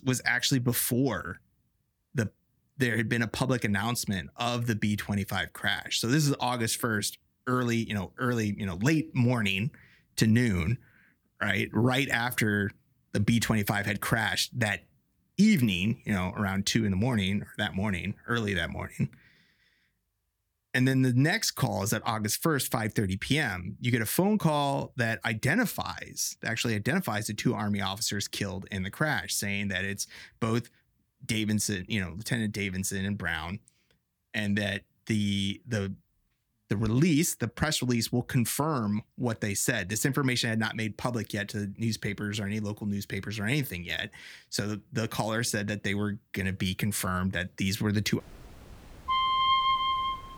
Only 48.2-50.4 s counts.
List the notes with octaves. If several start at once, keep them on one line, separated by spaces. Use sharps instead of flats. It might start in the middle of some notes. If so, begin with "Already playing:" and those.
C6